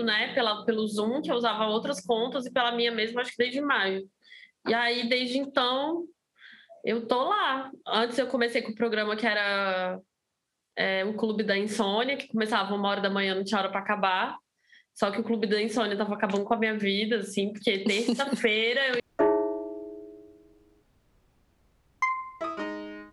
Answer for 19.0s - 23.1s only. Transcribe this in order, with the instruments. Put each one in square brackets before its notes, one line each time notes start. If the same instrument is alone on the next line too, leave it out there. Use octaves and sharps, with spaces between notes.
[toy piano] D#4 E4 G#4 C#5 E5
[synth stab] C6
[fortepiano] E4 D#6
G#3 D#4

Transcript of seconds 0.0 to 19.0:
né, pela, pelo Zoom, que eu usava outras contas, e pela minha mesma, acho que desde maio. E aí, desde então, eu tô lá. Antes eu comecei com o programa que era é, o Clube da Insônia, que começava uma hora da manhã, não tinha hora para acabar. Só que o Clube da Insônia estava acabando com a minha vida, assim, porque terça-feira eu